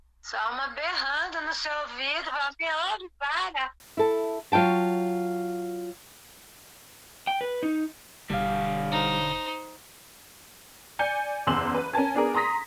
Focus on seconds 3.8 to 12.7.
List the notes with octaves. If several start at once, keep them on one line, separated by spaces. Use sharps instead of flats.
E4 A4
F#3 F4 C#5 G5 A5
G5
B4
D#4
E1 D3 G3 F5
D#4 C5
D5 G#5 G6 C#7
F#1 E2 C6 E6 F#7
B4
C#4 A#4 G#5 A5 G#6
B3 D4 G#4 A#4
A#5 C6 D#6 A#6 B6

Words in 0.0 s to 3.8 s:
Sua alma berrando no seu ouvido, falando, me ouve, para.